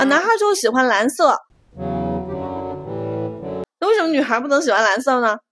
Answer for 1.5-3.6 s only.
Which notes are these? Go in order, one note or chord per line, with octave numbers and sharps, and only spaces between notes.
E2 C#3 F#3
F#2 D3 F#3 G4
F#4
E4
D4
A2 E3 G3
F#2 D3 F#3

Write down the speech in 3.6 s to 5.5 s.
那为什么女孩儿不能喜欢蓝色呢？